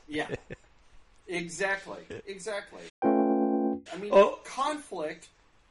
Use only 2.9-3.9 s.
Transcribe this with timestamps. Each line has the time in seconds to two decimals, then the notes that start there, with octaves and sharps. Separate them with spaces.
3.02 A3 C#4 F4 B4 G5